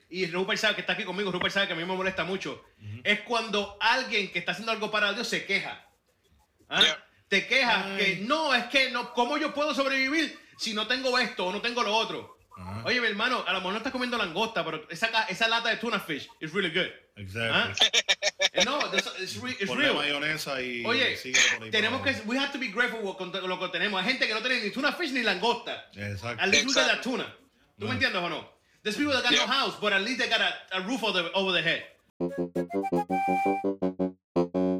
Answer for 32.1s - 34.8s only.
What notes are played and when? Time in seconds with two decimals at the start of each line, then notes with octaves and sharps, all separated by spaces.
32.20 F2
32.29 C#5
32.38 F2
32.55 F2 C#5
32.70 F5
32.74 G2
32.82 G5
32.92 F2
32.96 G#5
33.09 F#2 G5
33.28 F#2
33.45 G2
33.64 G2
33.82 F#2
33.99 F#2
34.36 F2
34.54 F#2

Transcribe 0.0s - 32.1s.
Y Rupert sabe que está aquí conmigo. Rupert sabe que a mí me molesta mucho. Es cuando alguien que está haciendo algo para Dios se queja. ¿Ah? Yeah. Te quejas que no, es que no, ¿cómo yo puedo sobrevivir si no tengo esto o no tengo lo otro? Ajá. Oye, mi hermano, a lo mejor no estás comiendo langosta, pero esa, esa lata de tuna fish is really good. Exactly. ¿Ah? Eh, No, it's, re- it's Ponle real. mayonesa y Oye, tenemos que, we have to be grateful con lo que tenemos. Hay gente que no tiene ni tuna fish ni langosta. Exacto. At least that Exacto. tuna. ¿Tú me entiendes o no? There's people that got Yeah. no house, but at least they got a, a roof over the, over the head.